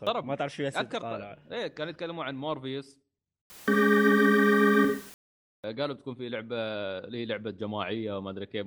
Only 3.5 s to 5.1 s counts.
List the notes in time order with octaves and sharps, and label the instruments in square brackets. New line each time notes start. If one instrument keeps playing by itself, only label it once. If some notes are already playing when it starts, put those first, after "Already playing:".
[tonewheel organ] G#3 C#4 G#4 D6 G6 A#6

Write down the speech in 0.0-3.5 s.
ضرب. ما تعرف شو أذكر إيه كانوا يتكلمون عن مورفيوس.